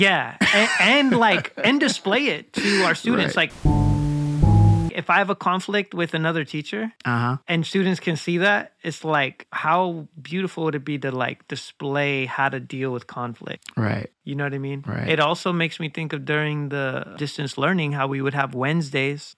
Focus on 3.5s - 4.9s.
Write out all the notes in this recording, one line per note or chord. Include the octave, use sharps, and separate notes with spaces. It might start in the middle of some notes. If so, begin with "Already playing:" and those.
G#1 G#2 D3
G#1 G#2 E3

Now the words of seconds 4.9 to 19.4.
Like if I have a conflict with another teacher, Uh huh. and students can see that, it's like how beautiful would it be to like display how to deal with conflict. Right. You know what I mean? Right. It also makes me think of during the distance learning how we would have Wednesdays